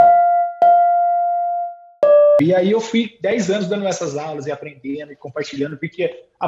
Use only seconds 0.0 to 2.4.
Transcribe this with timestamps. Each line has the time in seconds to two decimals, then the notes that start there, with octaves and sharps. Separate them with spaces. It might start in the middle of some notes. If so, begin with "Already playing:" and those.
Already playing: F5
0.62 F5
2.03 D5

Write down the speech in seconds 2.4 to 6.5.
E aí eu fui 10 anos dando essas aulas e aprendendo e compartilhando, porque a